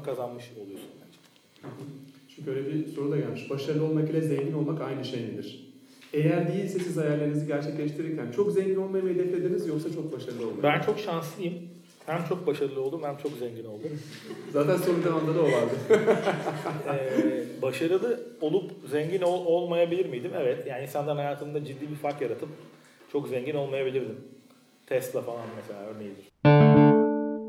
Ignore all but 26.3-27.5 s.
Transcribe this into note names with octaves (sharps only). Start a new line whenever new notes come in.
D3 D4
A3
D3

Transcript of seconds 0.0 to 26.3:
kazanmış oluyorsun bence. Çünkü öyle bir soru da gelmiş. Başarılı olmak ile zengin olmak aynı şey midir? Eğer değilse siz hayallerinizi gerçekleştirirken çok zengin olmayı mı hedeflediniz yoksa çok başarılı olmayı? Ben çok şanslıyım. Hem çok başarılı oldum hem çok zengin oldum. Zaten sorun devamında da o vardı. ee, başarılı olup zengin ol, olmayabilir miydim? Evet. Yani insanların hayatında ciddi bir fark yaratıp çok zengin olmayabilirdim. Tesla falan mesela örneğidir.